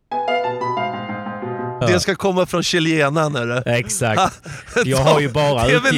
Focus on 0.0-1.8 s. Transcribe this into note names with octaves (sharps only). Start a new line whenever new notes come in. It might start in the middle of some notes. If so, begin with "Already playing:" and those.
B3 G#5
B3 F5
B2 A5
B2 B5
G#2 F5
G#2
G#2
G#2
B2
B2